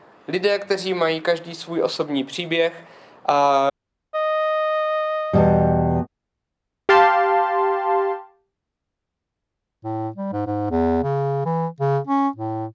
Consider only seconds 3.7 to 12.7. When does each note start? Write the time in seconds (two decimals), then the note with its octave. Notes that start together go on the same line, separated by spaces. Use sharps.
4.15 D#5
5.33 E2 B2 G3
6.89 G4 F5 A5 C6
9.84 A2
10.16 G3
10.33 G#2
10.46 G#2
10.70 E2
11.04 C#3
11.46 E3
11.80 C#3
12.07 C#4
12.36 A2